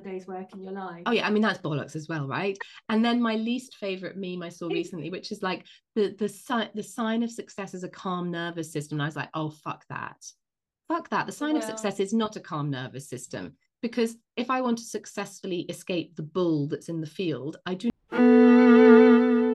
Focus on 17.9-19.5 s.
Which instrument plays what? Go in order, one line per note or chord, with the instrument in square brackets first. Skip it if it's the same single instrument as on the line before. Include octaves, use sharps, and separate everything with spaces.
[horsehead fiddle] B3 [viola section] A4